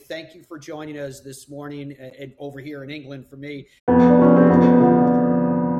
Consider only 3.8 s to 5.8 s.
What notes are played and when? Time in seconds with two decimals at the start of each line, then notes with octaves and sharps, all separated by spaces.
3.88 F2 B3
4.09 D4
4.19 C3 F3 C#4
4.36 C4
4.49 F2 B3
4.80 D3 F3